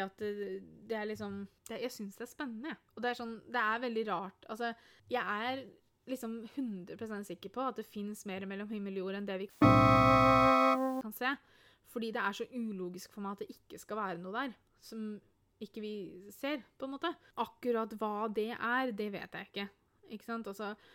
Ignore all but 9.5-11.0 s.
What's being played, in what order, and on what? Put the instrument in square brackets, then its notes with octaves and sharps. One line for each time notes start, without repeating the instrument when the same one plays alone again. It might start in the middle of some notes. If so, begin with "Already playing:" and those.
[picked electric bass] B1 A2 D4 [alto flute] C4 [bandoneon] E5 C#6 D#6